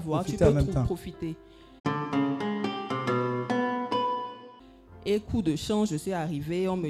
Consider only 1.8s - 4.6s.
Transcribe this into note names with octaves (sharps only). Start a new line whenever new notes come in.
D3
C#3
G#3
G4
C3
B2
B3
B4